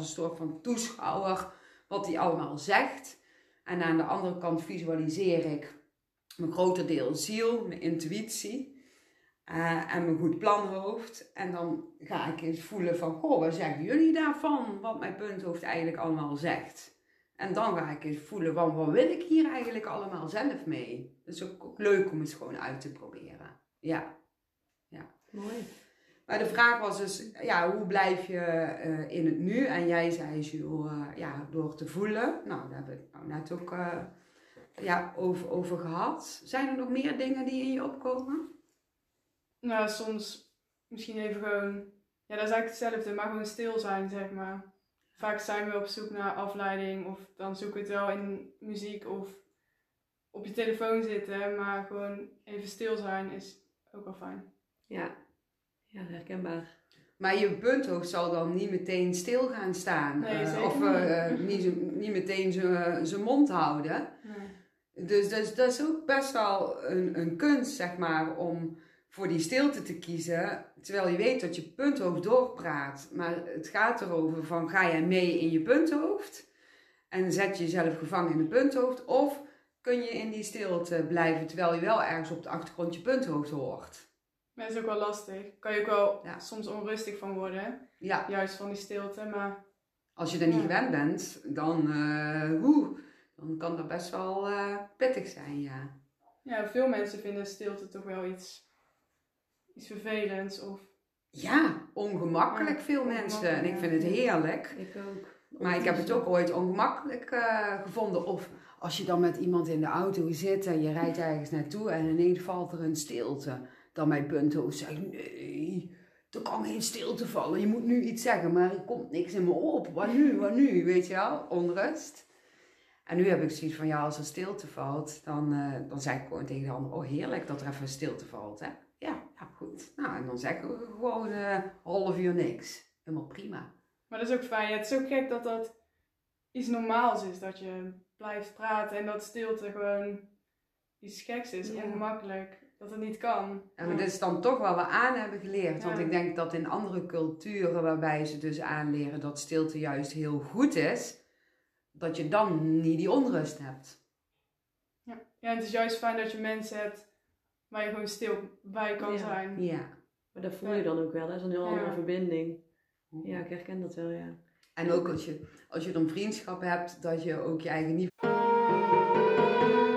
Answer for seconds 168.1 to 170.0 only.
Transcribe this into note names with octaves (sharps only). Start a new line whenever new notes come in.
G#3 A#3 A#4
F#3 G#3
F#3 G#3
G3 A3 B4
G#3 A#3
A3 B3